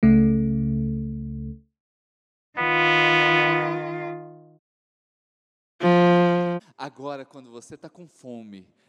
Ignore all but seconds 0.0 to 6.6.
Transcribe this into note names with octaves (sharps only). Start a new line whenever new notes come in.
C#2 C#3 A3
D#3 B3 F4
F3